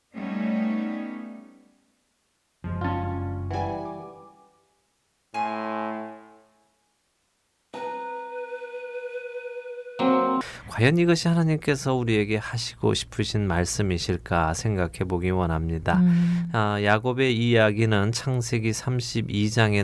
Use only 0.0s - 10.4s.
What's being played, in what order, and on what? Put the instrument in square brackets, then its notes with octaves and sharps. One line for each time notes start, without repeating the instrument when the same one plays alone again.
[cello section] G3 A3 B3 C#4 D#4
[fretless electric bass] F#1 F#2 G#3 [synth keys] F3
[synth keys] G2 C#4 [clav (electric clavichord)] F4 A5
[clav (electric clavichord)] E3 G3 [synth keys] F#5 G#5
[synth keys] D6
[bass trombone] A2 [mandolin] G#5 C6
[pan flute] B4 [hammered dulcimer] A#5
[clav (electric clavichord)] F#3 A#3 [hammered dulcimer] C4